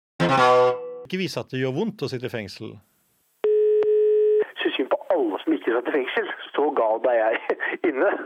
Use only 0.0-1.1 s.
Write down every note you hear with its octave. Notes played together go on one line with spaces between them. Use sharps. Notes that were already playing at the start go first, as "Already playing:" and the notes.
E2
C3
B2